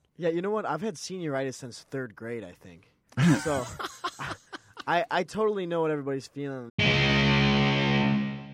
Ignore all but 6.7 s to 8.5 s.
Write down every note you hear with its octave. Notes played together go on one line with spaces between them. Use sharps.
C#3 G#3